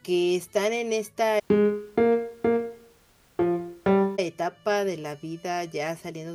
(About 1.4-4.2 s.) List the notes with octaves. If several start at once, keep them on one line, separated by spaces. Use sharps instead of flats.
G#3
A#3
A#3
F3
G3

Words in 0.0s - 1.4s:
que están en esta